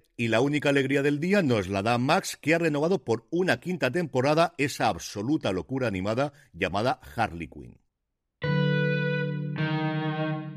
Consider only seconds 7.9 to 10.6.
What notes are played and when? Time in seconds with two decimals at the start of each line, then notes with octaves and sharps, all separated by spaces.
8.44 D3 F#3 B4
9.58 D#3